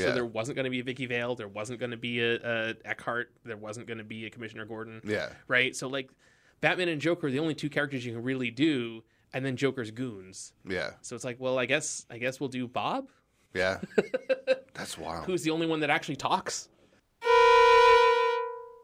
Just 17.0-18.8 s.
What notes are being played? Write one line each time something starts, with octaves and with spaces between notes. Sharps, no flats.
A#4 B4